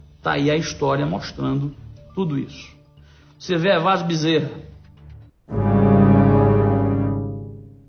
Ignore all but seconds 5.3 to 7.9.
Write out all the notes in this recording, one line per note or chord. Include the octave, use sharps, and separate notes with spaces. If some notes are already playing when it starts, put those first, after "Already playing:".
G#1 C#3 G3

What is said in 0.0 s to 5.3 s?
Está aí a história mostrando tudo isso. Você vê Evásio Bezerra,